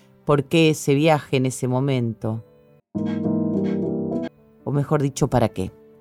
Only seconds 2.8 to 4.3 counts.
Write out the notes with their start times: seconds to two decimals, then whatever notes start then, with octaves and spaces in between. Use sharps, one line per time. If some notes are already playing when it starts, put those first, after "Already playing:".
2.95 G#2 E3 A#3
3.23 G#2 E3 A#3
3.52 G2 E3 G3 A#3
3.82 G2 E3 G3 A#3
4.11 B3 E4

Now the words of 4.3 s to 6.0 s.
O mejor dicho, ¿para qué?